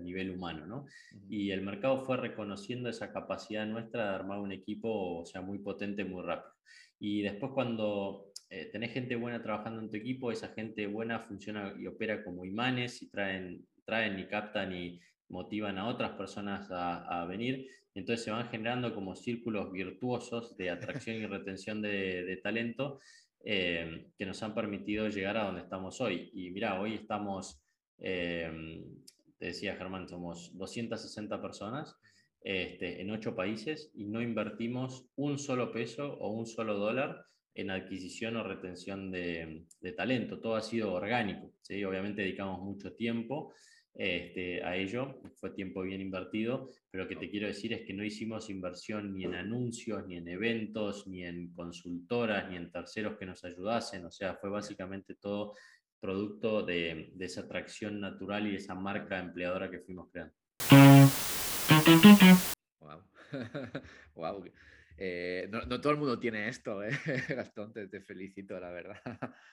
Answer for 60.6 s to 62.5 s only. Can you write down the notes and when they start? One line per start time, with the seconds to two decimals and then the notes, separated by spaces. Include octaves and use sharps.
60.72 C#3
61.71 D#3
61.87 E3
62.04 G#3
62.22 F#3